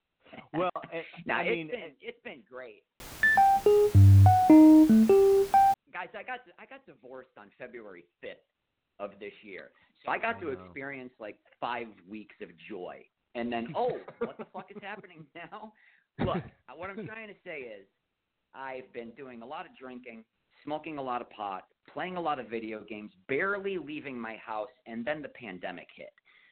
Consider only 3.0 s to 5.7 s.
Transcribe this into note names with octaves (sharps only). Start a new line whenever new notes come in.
A6
G5
G#4
G2
F#5
D#4
A3
G4
G5